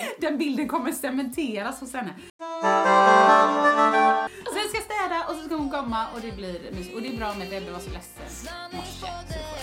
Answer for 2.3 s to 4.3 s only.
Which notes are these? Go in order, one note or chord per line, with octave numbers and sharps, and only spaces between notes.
E4
G3 A4
G3 C5
A3 C5
D4 A4
D4
D5
A3
E5
A3 G5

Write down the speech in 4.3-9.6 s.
Så jag ska städa och så ska hon komma och det blir mysigt. Och det är bra med Webbe var så ledsen morse.